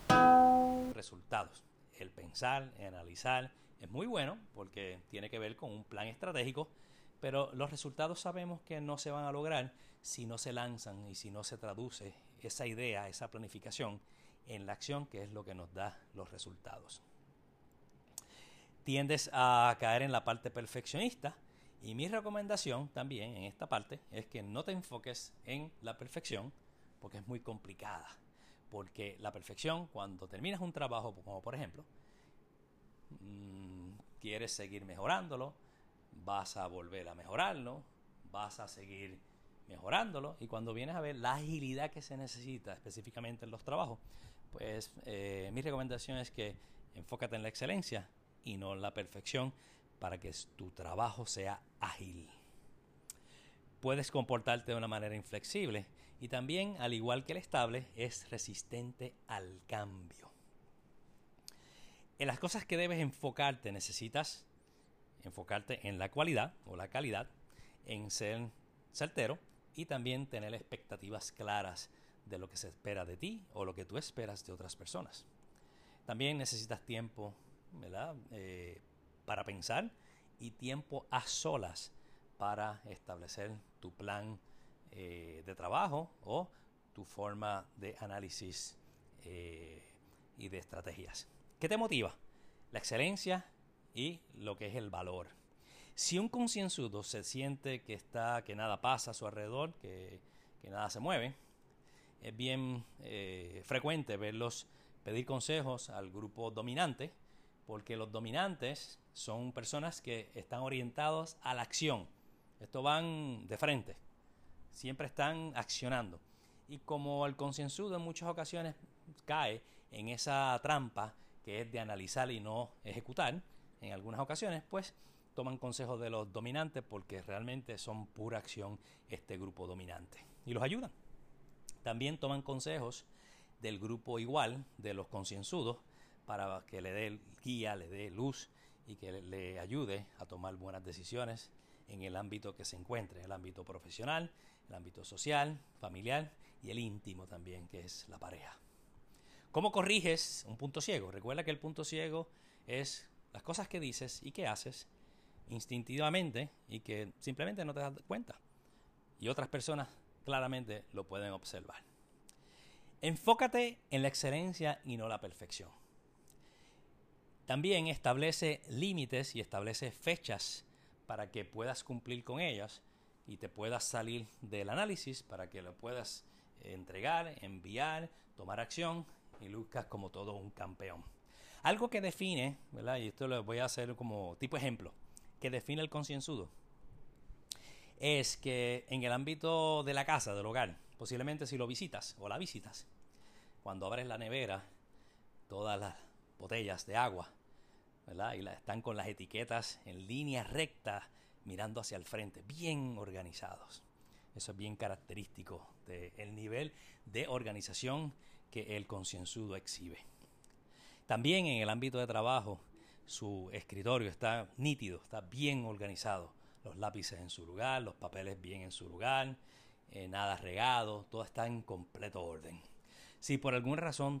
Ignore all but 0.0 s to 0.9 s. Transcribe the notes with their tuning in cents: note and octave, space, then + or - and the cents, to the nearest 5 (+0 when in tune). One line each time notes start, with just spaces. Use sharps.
B3 +45 E4 +15